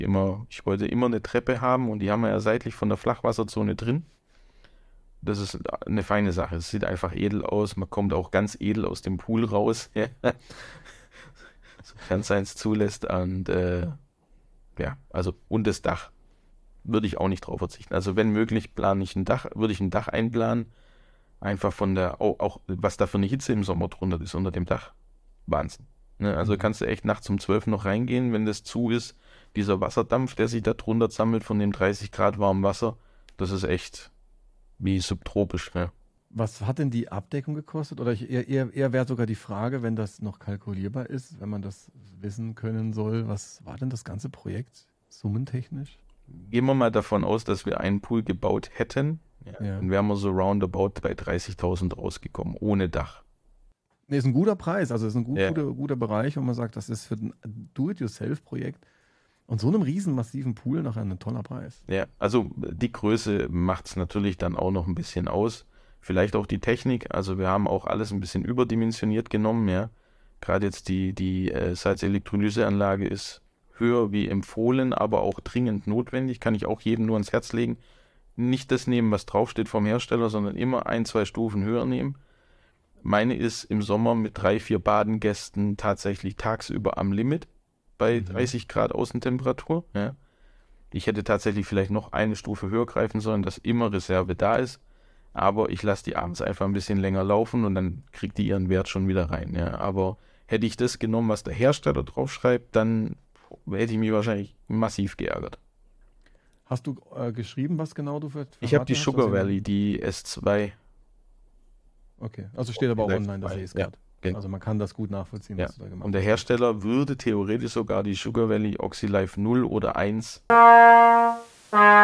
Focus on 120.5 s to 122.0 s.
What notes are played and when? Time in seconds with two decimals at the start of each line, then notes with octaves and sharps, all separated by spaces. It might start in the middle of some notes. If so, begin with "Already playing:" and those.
Already playing: A#3
121.74 G#3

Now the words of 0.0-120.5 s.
immer, ich wollte immer eine Treppe haben und die haben wir ja seitlich von der Flachwasserzone drin. Das ist eine feine Sache. Es sieht einfach edel aus. Man kommt auch ganz edel aus dem Pool raus. Sofern es eins zulässt. Und äh, ja, also und das Dach würde ich auch nicht drauf verzichten. Also wenn möglich, plane ich ein Dach, würde ich ein Dach einplanen. Einfach von der, auch, was da für eine Hitze im Sommer drunter ist unter dem Dach. Wahnsinn. Ne? Also Mhm. kannst du echt nachts um 12 noch reingehen, wenn das zu ist. Dieser Wasserdampf, der sich da drunter sammelt von dem 30 Grad warmen Wasser, das ist echt wie subtropisch. Ne? Was hat denn die Abdeckung gekostet? Oder ich, eher, eher, eher wäre sogar die Frage, wenn das noch kalkulierbar ist, wenn man das wissen können soll, was war denn das ganze Projekt summentechnisch? Gehen wir mal davon aus, dass wir einen Pool gebaut hätten. Ja, Ja. Dann wären wir so roundabout bei 30.000 rausgekommen, ohne Dach. Nee, ist ein guter Preis, also ist ein gut, Ja. guter, guter Bereich, wo man sagt, das ist für ein Do-it-yourself-Projekt und so einem riesen massiven Pool nachher ein toller Preis. Ja, also die Größe macht es natürlich dann auch noch ein bisschen aus. Vielleicht auch die Technik. Also wir haben auch alles ein bisschen überdimensioniert genommen, ja. Gerade jetzt die, die äh, Salzelektrolyseanlage ist höher wie empfohlen, aber auch dringend notwendig. Kann ich auch jedem nur ans Herz legen. Nicht das nehmen, was draufsteht vom Hersteller, sondern immer ein, zwei Stufen höher nehmen. Meine ist im Sommer mit drei, vier Badengästen tatsächlich tagsüber am Limit bei Mhm. 30 Grad Außentemperatur. Ja. Ich hätte tatsächlich vielleicht noch eine Stufe höher greifen sollen, dass immer Reserve da ist. Aber ich lasse die abends einfach ein bisschen länger laufen und dann kriegt die ihren Wert schon wieder rein. Ja. Aber hätte ich das genommen, was der Hersteller draufschreibt, dann hätte ich mich wahrscheinlich massiv geärgert. Hast du äh, geschrieben, was genau du für Ich habe die? Sugar Valley, die S2. Okay, also steht aber auch online, das zwei, sehe ich ja, gerade. Also man kann das gut nachvollziehen, Ja. was du da gemacht Und der Hersteller würde theoretisch sogar die Sugar Valley OxyLife 0 oder 1